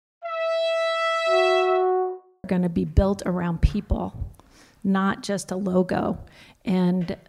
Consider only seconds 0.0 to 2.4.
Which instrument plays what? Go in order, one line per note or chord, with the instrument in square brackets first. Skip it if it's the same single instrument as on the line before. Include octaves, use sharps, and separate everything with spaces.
[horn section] E5
[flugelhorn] F#4